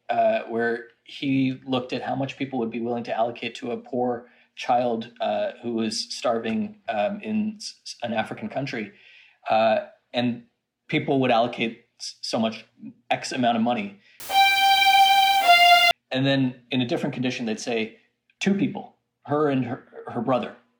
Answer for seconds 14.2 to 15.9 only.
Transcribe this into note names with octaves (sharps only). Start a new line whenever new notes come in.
G5
F5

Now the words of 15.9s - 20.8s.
and then in a different condition, they'd say two people, her and her, her brother,